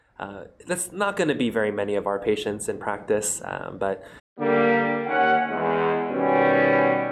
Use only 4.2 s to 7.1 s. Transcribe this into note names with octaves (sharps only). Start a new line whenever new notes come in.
D3 G3 A#3
D#2 C#4 F#5
E2 G#3
B2 D#3 G3 B3 C#4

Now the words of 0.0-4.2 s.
uh, that's not going to be very many of our patients in practice, um, but